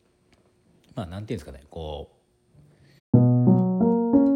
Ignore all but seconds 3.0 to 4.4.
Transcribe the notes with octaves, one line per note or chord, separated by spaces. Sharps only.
B2
F#3
A#3
C#4